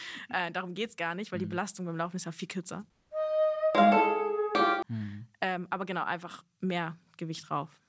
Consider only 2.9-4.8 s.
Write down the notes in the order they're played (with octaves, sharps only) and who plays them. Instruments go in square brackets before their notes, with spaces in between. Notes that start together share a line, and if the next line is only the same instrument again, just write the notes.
[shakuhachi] D#5
[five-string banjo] G#3 F5
[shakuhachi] G#4 [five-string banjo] A4
[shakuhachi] F4 [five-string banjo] G4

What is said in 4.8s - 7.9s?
Hm. Ähm, aber genau, einfach mehr Gewicht drauf.